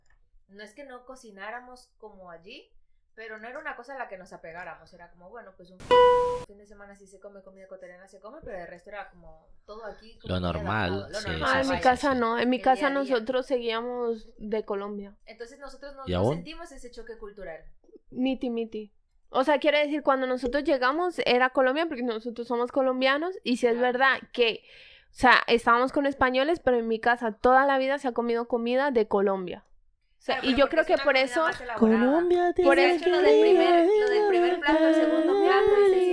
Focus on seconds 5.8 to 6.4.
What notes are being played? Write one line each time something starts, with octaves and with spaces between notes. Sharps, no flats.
B4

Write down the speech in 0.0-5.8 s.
No es que no cocináramos como allí, Pero no era una cosa a la que nos apegáramos, era como, bueno, pues un